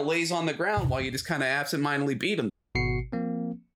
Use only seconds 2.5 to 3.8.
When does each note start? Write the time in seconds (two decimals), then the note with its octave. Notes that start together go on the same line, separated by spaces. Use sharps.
2.75 G#1 B2 F#4 C7 C#7
3.12 F3 A#3 C4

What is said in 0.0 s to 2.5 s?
lays on the ground while you just kind of absentmindedly beat him